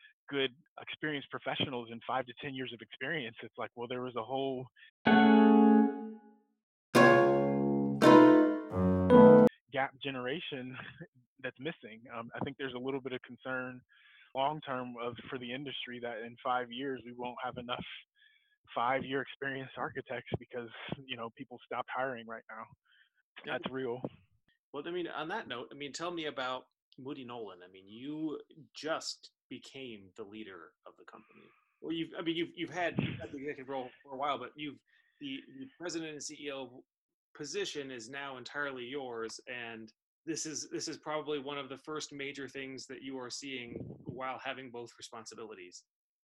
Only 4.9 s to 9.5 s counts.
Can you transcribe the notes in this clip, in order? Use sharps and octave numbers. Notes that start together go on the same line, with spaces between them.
A3 C#4 G#4 A4 F#5
C#2 F4 C#5
A3 D#4 F4 B4
F#2
D#3 A3 B3 B4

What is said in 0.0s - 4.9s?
good experienced professionals in five to 10 years of experience. It's like, well, there was a whole